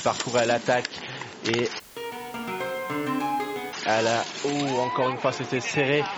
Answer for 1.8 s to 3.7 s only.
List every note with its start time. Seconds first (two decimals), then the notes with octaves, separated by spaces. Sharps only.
1.96 A#4
2.12 B3
2.34 A#3
2.47 F#3
2.60 C5
2.90 D3
3.06 C4
3.20 G#5
3.40 G#4
3.56 B3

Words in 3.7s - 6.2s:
elle a, oh, encore une fois, c'était serré.